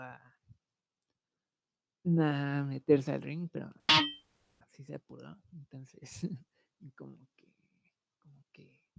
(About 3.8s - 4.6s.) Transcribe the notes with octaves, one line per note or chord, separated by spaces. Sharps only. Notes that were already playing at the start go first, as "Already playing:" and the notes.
D#3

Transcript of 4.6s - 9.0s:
sí se apuró. Entonces, como que, como que,